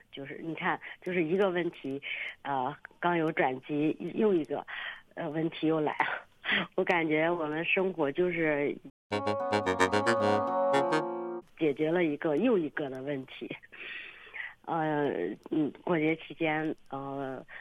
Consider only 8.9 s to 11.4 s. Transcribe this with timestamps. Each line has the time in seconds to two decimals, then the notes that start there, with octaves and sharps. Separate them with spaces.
9.12 G#2 C#4
9.26 G#2
9.40 B3
9.52 G#2
9.66 F#2 A#3
9.79 F#2 B3
9.93 G#2 C#4
10.06 A#2 B3
10.20 G#2 A#3
10.27 B3
10.37 A#3
10.47 F#3
10.73 C#3 F3
10.92 D#3